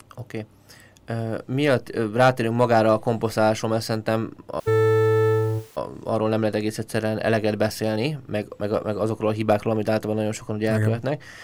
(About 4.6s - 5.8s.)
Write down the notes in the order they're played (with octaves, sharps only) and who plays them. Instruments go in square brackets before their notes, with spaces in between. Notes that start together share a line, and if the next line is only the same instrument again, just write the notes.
[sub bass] A2 [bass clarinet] A4